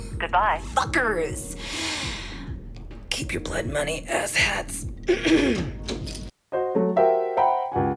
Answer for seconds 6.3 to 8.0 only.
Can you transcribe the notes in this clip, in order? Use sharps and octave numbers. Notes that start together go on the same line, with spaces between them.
F#4 C5 D#5
F#3 A3
F#4 G4 A#4 C5 E5 G5
C5 E5 F#5 G5 A#5 B5
C#2 G4 F#5 G#5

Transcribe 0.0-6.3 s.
Goodbye. Fuckers! Keep your blood money, ass hats.